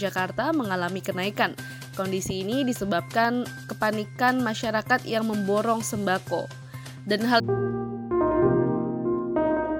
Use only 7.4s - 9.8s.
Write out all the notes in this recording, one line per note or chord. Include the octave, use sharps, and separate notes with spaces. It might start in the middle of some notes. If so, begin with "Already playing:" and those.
Already playing: A#2 G3 A#3
G4
F4
D#4
F4
C3 F3 A#3 D#4 G4
F4
D#4
D#4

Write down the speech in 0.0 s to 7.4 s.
Jakarta mengalami kenaikan. Kondisi ini disebabkan kepanikan masyarakat yang memborong sembako. Dan hal